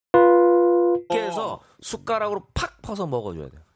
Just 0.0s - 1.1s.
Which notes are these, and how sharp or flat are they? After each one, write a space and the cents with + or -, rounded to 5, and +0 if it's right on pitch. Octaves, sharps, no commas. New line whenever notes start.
F4 +0 B4 -15